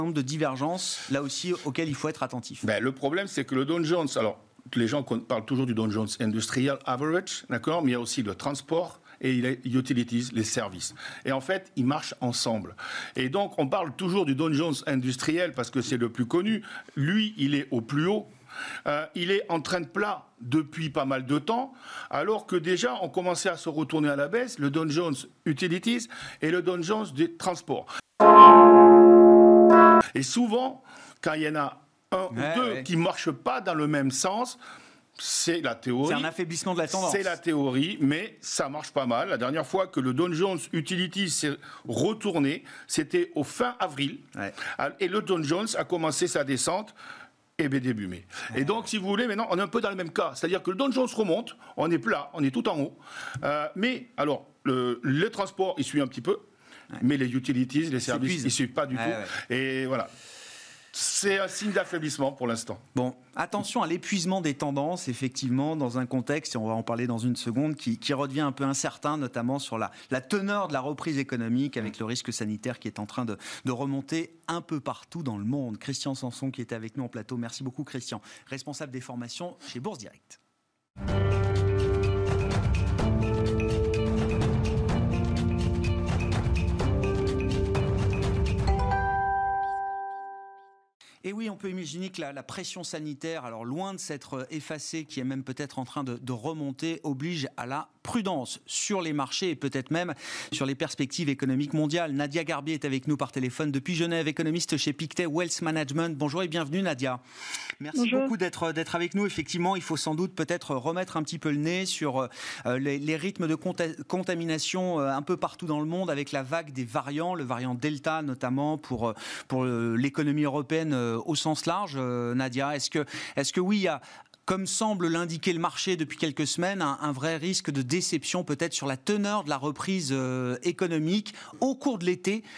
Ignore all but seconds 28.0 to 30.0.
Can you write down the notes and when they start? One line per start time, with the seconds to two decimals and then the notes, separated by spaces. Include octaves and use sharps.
28.20 C#3 G#3 A3 F4
29.70 E4 F#4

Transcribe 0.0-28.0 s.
nombre de divergences là aussi auxquelles il faut être attentif. Ben, le problème c'est que le Dow Jones, alors les gens parlent toujours du Dow Jones Industrial Average, d'accord, mais il y a aussi le transport et il utilities, les services. Et en fait, ils marchent ensemble. Et donc, on parle toujours du Dow Jones industriel parce que c'est le plus connu. Lui, il est au plus haut euh, il est en train de plat depuis pas mal de temps, alors que déjà on commençait à se retourner à la baisse, le Dow Jones Utilities et le Dow Jones des transports.